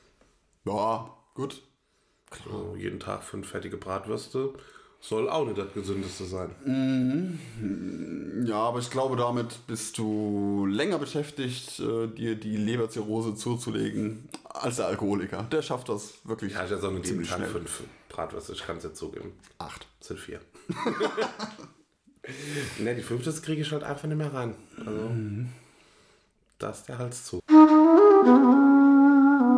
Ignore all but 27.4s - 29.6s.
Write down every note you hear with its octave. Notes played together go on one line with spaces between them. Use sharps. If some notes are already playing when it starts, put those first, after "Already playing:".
D#4
D#4
E4
G#4
G4
B3
C#4
B3
C#4
B3